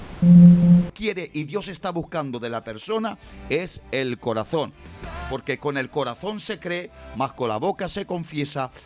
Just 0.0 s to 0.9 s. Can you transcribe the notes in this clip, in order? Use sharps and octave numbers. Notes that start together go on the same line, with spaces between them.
F3
F3
F3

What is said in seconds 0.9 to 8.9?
quiere y Dios está buscando de la persona es el corazón. Porque con el corazón se cree, más con la boca se confiesa